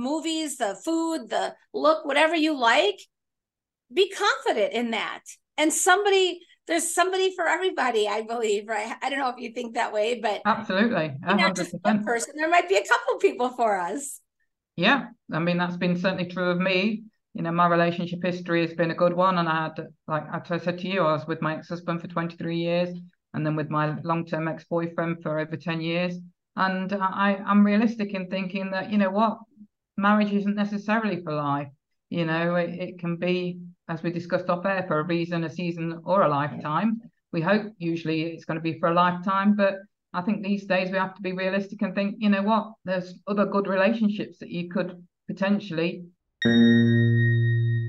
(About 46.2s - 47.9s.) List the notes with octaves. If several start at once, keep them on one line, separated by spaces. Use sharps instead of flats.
A#2 A#6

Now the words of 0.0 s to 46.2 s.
movies, the food, the look, whatever you like. Be confident in that. And somebody, there's somebody for everybody, I believe, right? I don't know if you think that way, but absolutely, not just one person. There might be a couple people for us. Yeah, I mean that's been certainly true of me. You know, my relationship history has been a good one, and I had, like as I said to you, I was with my ex-husband for 23 years, and then with my long-term ex-boyfriend for over 10 years. And I, I'm realistic in thinking that you know what, marriage isn't necessarily for life. You know, it, it can be as we discussed off air, for a reason, a season, or a lifetime. We hope usually it's going to be for a lifetime, but I think these days we have to be realistic and think, you know what, there's other good relationships that you could potentially